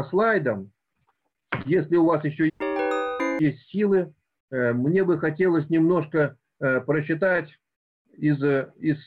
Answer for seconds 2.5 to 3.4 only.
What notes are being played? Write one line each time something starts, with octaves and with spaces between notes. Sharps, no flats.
D#4 G4 C#5
B4 G5
D#6
C#4 E4 C5 C7